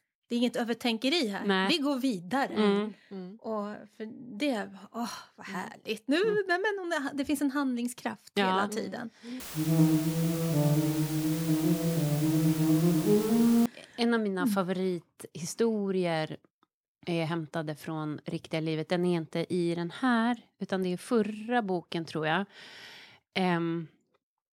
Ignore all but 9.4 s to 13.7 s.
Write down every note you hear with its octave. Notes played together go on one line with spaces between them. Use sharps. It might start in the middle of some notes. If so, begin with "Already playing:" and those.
D#3
E3
D#3
E3
E3
D3
D#3
D#3
E3
D#3
F3
E3
D3
D#3
E3
D#3
D#3
E3
F3
D#3
G#3
A3
A#3